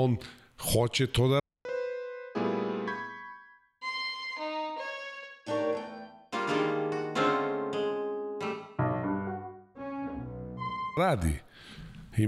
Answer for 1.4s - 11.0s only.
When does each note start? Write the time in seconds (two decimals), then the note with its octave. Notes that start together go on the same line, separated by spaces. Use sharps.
1.65 B4 C5
2.35 A#2 G3 A3 B3 E4 G#4
2.87 B5 C#6 G6 G#6 B6
3.83 C6
4.38 D#4
4.79 C#5
5.46 D#3 A3 D4 G4 A#4 C#5
5.73 E2 A3 G5
6.32 G3 A#3 F4
6.47 D#3 G3 G#3 A#3 D4 F4
6.92 F#4
7.15 D3 G#3 A3 C4 C#4 F4
7.73 G#3
8.41 G3 A3
8.79 B1
9.03 G2
9.27 F#4
9.79 C#4
10.15 B1
10.61 C6